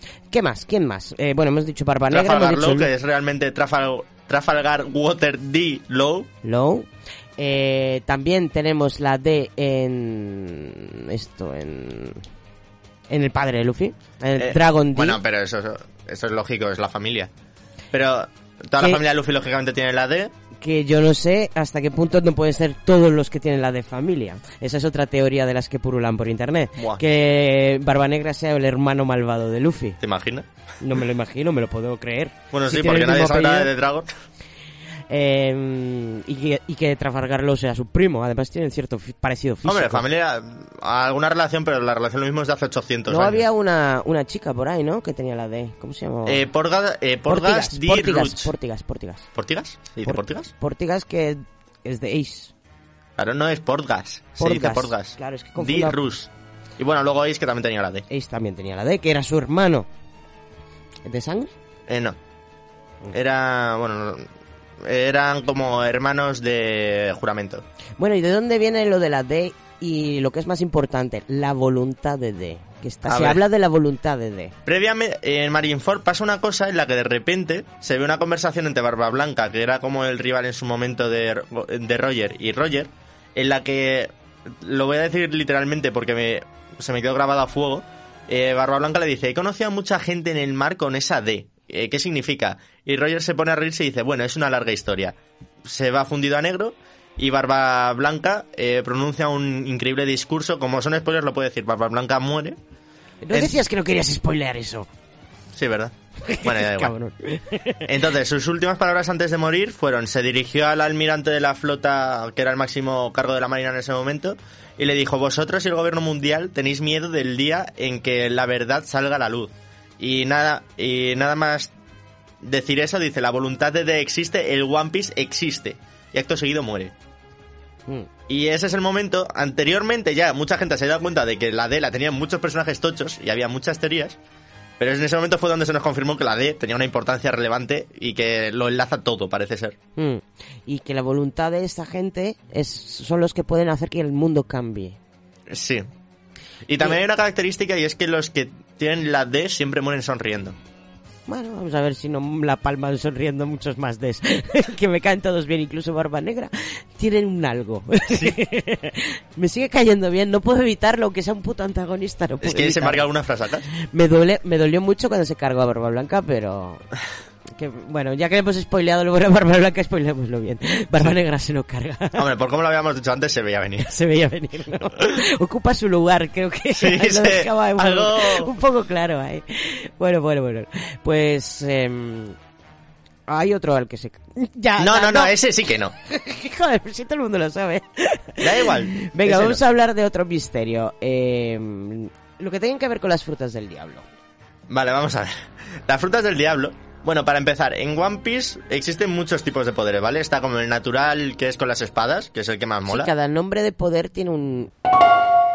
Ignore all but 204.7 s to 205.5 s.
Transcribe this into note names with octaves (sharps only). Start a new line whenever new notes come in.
F#5
C#6
F5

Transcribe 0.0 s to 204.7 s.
¿Qué más? ¿Quién más? Eh, bueno, hemos dicho Barba Negra, hemos Trafalgar dicho Law, que es realmente Trafal- Trafalgar Water D. Low. Low. Eh, también tenemos la D en esto, en en el padre de Luffy, en el Eh, Dragon D. Bueno, pero eso, eso, es lógico, es la familia. Pero toda la familia de Luffy lógicamente tiene la D. que yo no sé hasta qué punto no pueden ser todos los que tienen la de familia. Esa es otra teoría de las que purulan por internet. Buah. Que Barba Negra sea el hermano malvado de Luffy. ¿Te imaginas? No me lo imagino, me lo puedo creer. Bueno, Si sí, porque nadie sabe nada de Dragon. Eh, y, que, y que sea su primo. Además tienen cierto parecido físico. Hombre, familia, alguna relación, pero la relación lo mismo es de hace 800 No años. había una, una chica por ahí, ¿no? Que tenía la D. ¿Cómo se llama? Eh, Porga- eh, Porgas Portigas. Portigas. Portigas, Portigas. ¿Portigas? ¿Se dice Por- Portigas? Portigas que es de Ace. Claro, no es Portgas. Se dice Portgas. Portgas. Claro, es que D. confundo- Rus. Y bueno, luego Ace que también tenía la D. Ace también tenía la D, que era su hermano. ¿De sangre? Eh, no. Era, bueno, no- eran como hermanos de juramento. Bueno, ¿y de dónde viene lo de la D? Y lo que es más importante, la voluntad de D. Que está, se ver. habla de la voluntad de D. Previamente, en Marineford pasa una cosa en la que de repente se ve una conversación entre Barba Blanca, que era como el rival en su momento de, de Roger, y Roger, en la que, lo voy a decir literalmente porque me, se me quedó grabado a fuego, eh, Barba Blanca le dice, he conocido a mucha gente en el mar con esa D. Eh, ¿Qué significa? Y Roger se pone a reírse y dice, bueno, es una larga historia. Se va fundido a negro y Barba Blanca eh, pronuncia un increíble discurso. Como son spoilers, lo puedo decir. Barba Blanca muere. ¿No decías que no querías spoilear eso? Sí, ¿verdad? Bueno, ya igual. Entonces, sus últimas palabras antes de morir fueron, se dirigió al almirante de la flota, que era el máximo cargo de la marina en ese momento, y le dijo, vosotros y el gobierno mundial tenéis miedo del día en que la verdad salga a la luz. Y nada, y nada más decir eso, dice, la voluntad de D existe, el One Piece existe. Y acto seguido muere. Mm. Y ese es el momento, anteriormente ya mucha gente se ha dado cuenta de que la D la tenían muchos personajes tochos y había muchas teorías, pero en ese momento fue donde se nos confirmó que la D tenía una importancia relevante y que lo enlaza todo, parece ser. Mm. Y que la voluntad de esta gente es, son los que pueden hacer que el mundo cambie. Sí. Y también hay una característica y es que los que tienen la D siempre mueren sonriendo. Bueno, vamos a ver si no la palman sonriendo muchos más Ds. que me caen todos bien, incluso Barba Negra. Tienen un algo. me sigue cayendo bien, no puedo evitarlo, aunque sea un puto antagonista. No puedo Es que se marca alguna frase acá. Me, duele, me dolió mucho cuando se cargó a Barba Blanca, pero... Que, bueno, ya que hemos spoileado lo bueno Barba Blanca, spoileémoslo bien. Barba Negra se lo carga. Hombre, por como lo habíamos dicho antes, se veía venir. se veía venir, ¿no? Ocupa su lugar, creo que Sí, lo sí, dejaba un, algo- un poco claro ahí. Bueno, bueno, bueno. Pues... em, hay otro al que se... Ya, No, ya, no, no, ese sí que no. Joder, si todo el mundo lo sabe. Da igual. Venga, vamos no. a hablar de otro misterio. Em, lo que tiene que ver con las frutas del diablo. Vale, vamos a ver. Las frutas del diablo, Bueno, para empezar, en One Piece existen muchos tipos de poderes, ¿vale? Está como el natural, que es con las espadas, que es el que más Sí, mola. cada nombre de poder tiene un...